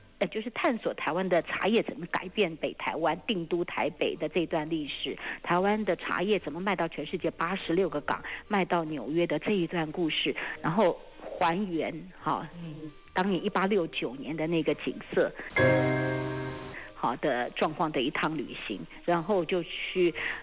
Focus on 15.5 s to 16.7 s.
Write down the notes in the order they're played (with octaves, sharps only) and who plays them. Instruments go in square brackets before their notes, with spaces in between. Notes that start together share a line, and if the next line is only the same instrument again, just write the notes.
[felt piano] C3 D#4 F#4 C5 G#6 C7